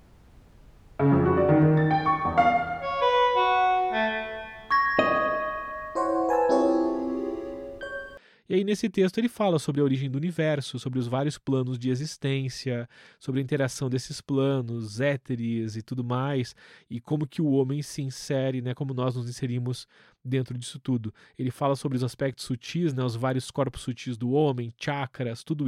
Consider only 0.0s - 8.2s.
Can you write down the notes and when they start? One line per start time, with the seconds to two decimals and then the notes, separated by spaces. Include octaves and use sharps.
0.99 C#3
1.12 F2
1.25 F#4
1.37 D5
1.49 D#3
1.62 D#3
1.77 A6
1.91 G5
2.06 C#6
2.25 E2
2.38 F5
2.82 C#5
3.02 B4
3.35 F#4
3.93 A3
4.71 C#6 G#6 A#6
4.99 D#5
5.95 E4 C5 C#5 F#5
6.29 B4 G#5 A5 E6
6.49 C4 E4 F4 G4 G#4 C#5
7.81 C#5 G6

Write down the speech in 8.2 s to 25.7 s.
E aí, nesse texto, ele fala sobre a origem do universo, sobre os vários planos de existência, sobre a interação desses planos, éteres e tudo mais, e como que o homem se insere, né, como nós nos inserimos dentro disso tudo. Ele fala sobre os aspectos sutis, né, os vários corpos sutis do homem, chakras, tudo